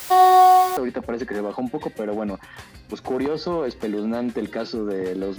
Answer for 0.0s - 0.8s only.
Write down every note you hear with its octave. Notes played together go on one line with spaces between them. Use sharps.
F#4